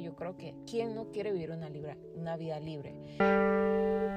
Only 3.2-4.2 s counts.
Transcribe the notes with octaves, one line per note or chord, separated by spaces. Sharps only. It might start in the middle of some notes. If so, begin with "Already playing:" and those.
Already playing: G3 G4 A4
A4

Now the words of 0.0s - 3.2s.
Yo creo que ¿quién no quiere vivir una, una vida libre?